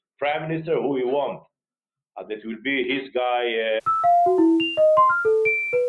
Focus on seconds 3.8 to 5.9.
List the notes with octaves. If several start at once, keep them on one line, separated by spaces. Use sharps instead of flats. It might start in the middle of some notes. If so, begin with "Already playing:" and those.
E6
F5
F#4
E4
F7
D#5
C6
F6
A4
D7
B4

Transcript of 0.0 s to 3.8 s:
prime minister who we want. that will be his guy